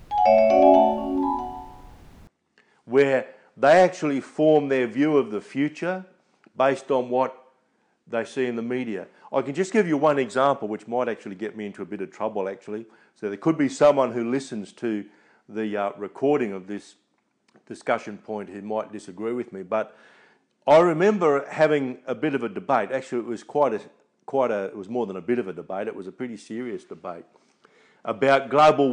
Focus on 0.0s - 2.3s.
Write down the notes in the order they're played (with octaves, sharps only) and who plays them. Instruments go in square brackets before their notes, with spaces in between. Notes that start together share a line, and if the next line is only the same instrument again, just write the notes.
[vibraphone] G#5
F#5
A3 C#5 E5
C#5 E5
C#4 F#4 D5 F#5
E5 G#5
A3 F#5 A5
C#4 F#4
A5
B3 G#5 B5
F#5 A5